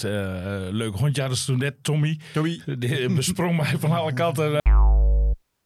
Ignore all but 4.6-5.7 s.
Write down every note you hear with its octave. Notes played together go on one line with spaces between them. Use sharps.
G#1